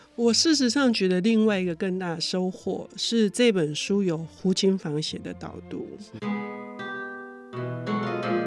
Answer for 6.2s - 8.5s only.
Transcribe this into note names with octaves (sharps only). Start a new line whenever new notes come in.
G#3 B3 G#4
G4
B2 E3
F#3 G#3 F#4 A4
F4 D#5
A#2 F3 G#3 D#5